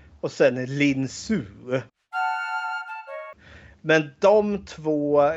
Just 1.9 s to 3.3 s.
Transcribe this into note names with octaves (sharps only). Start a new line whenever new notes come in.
F#5 A5 F6
A5
C#5 D#5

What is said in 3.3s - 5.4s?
Men de två